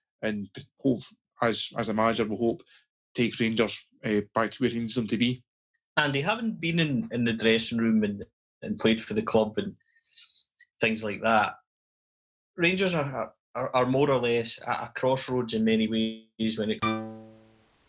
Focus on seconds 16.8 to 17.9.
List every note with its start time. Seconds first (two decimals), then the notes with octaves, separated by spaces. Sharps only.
16.82 A2 D6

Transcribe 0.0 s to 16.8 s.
and hope, as as a manager, will hope take Rangers uh, back to where he needs them to be. And they haven't been in, in the dressing room and, and played for the club and things like that. Rangers are, are, are more or less at a crossroads in many ways when it